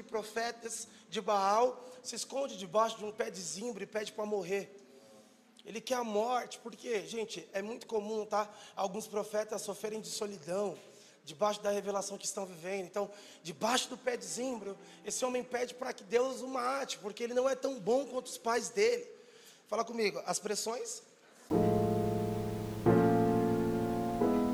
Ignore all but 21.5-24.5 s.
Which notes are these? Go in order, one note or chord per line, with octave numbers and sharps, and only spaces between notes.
A2 F3 G#3
A#2 F3 A3 C#4 F4
G#3 B3 E4 G#4